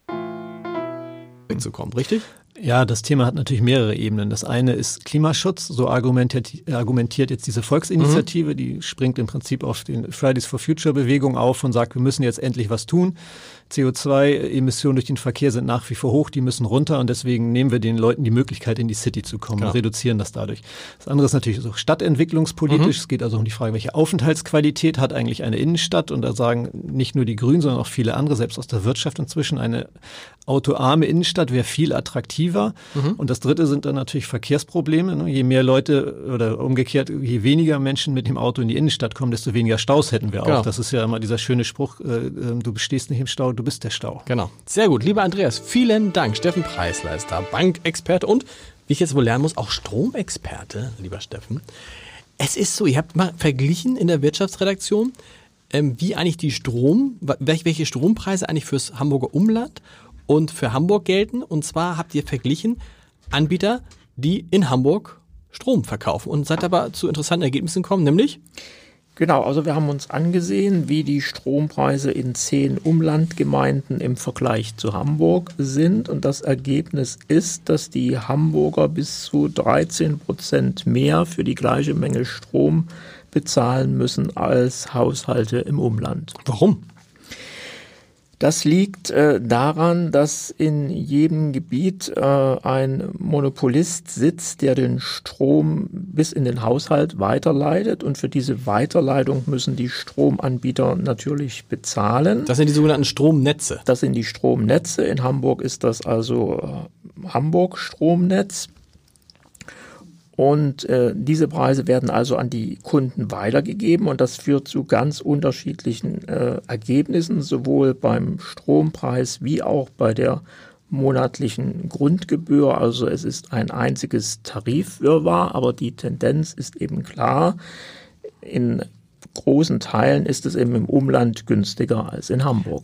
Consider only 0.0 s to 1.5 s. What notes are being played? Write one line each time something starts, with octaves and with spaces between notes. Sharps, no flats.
A2 E3 F4
F4
B2 E4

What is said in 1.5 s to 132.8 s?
wegzukommen, richtig? Ja, das Thema hat natürlich mehrere Ebenen. Das eine ist Klimaschutz. So argumentiert, argumentiert jetzt diese Volksinitiative, mhm. die springt im Prinzip auf den Fridays for Future Bewegung auf und sagt, wir müssen jetzt endlich was tun. CO2-Emissionen durch den Verkehr sind nach wie vor hoch, die müssen runter und deswegen nehmen wir den Leuten die Möglichkeit, in die City zu kommen ja. und reduzieren das dadurch. Das andere ist natürlich so stadtentwicklungspolitisch. Mhm. Es geht also um die Frage, welche Aufenthaltsqualität hat eigentlich eine Innenstadt und da sagen nicht nur die Grünen, sondern auch viele andere, selbst aus der Wirtschaft inzwischen, eine autoarme Innenstadt wäre viel attraktiver. Mhm. Und das dritte sind dann natürlich Verkehrsprobleme. Ne? Je mehr Leute oder umgekehrt, je weniger Menschen mit dem Auto in die Innenstadt kommen, desto weniger Staus hätten wir auch. Genau. Das ist ja immer dieser schöne Spruch, äh, äh, du stehst nicht im Stau, du bist der Stau. Genau. Sehr gut. Lieber Andreas, vielen Dank. Steffen Preisler ist da, Bankexperte und, wie ich jetzt wohl lernen muss, auch Stromexperte, lieber Steffen. Es ist so, ihr habt mal verglichen in der Wirtschaftsredaktion, ähm, wie eigentlich die Strom, welche Strompreise eigentlich fürs Hamburger Umland und für Hamburg gelten. Und zwar habt ihr verglichen Anbieter, die in Hamburg Strom verkaufen und seid aber zu interessanten Ergebnissen gekommen, nämlich Genau, also wir haben uns angesehen, wie die Strompreise in zehn Umlandgemeinden im Vergleich zu Hamburg sind. Und das Ergebnis ist, dass die Hamburger bis zu 13 Prozent mehr für die gleiche Menge Strom bezahlen müssen als Haushalte im Umland. Warum? Das liegt äh, daran, dass in jedem Gebiet äh, ein Monopolist sitzt, der den Strom bis in den Haushalt weiterleitet. Und für diese Weiterleitung müssen die Stromanbieter natürlich bezahlen. Das sind die sogenannten Stromnetze. Das sind die Stromnetze. In Hamburg ist das also äh, Hamburg Stromnetz. Und äh, diese Preise werden also an die Kunden weitergegeben und das führt zu ganz unterschiedlichen äh, Ergebnissen, sowohl beim Strompreis wie auch bei der monatlichen Grundgebühr. Also es ist ein einziges Tarifwirrwarr, aber die Tendenz ist eben klar. In großen Teilen ist es eben im Umland günstiger als in Hamburg.